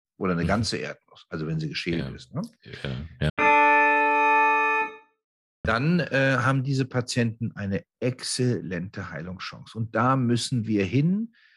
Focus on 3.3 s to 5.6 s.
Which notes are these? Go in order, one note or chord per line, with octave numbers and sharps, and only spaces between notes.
D4 A4 D#6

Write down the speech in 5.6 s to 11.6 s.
dann äh, haben diese Patienten eine exzellente Heilungschance. Und da müssen wir hin.